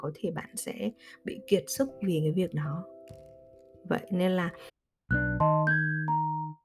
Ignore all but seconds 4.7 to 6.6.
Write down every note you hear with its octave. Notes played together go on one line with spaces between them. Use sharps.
B1 B3 D4 F#6
D#3 D#5 A5 C6
G6 G#6
A#5